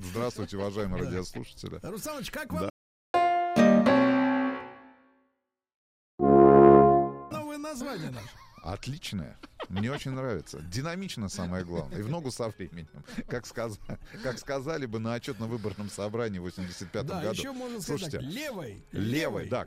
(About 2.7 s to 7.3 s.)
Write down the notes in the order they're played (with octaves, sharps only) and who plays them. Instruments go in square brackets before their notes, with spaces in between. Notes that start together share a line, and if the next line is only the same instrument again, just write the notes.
[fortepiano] F4
[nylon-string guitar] D#2 G3 D#5
[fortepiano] B1 C#5 [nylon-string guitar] C4
[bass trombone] C#2 [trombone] F4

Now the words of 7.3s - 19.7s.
новое название наше? Отличное. Мне очень нравится. Динамично самое главное. И в ногу со временем. Как, сказ- как сказали бы на отчетно-выборном собрании в 85 Да, году. еще можно сказать Слушайте, так, левой. Левой, да.